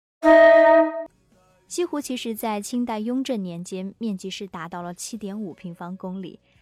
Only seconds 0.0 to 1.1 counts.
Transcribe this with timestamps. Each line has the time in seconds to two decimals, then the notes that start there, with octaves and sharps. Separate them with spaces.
0.23 D#4 E5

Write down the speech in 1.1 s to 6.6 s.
西湖其实，在清代雍正年间，面积是达到了七点五平方公里。